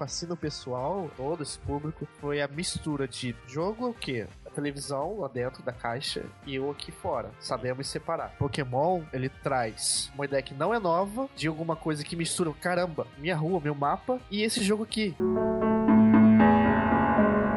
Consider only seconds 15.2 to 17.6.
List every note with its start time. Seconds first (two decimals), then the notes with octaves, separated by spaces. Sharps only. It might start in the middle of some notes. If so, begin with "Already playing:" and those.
Already playing: A2 F#3
15.36 A3
15.61 A3
15.88 A2
16.14 A2
16.39 E2
16.65 F#1
16.91 F#1
17.17 G#3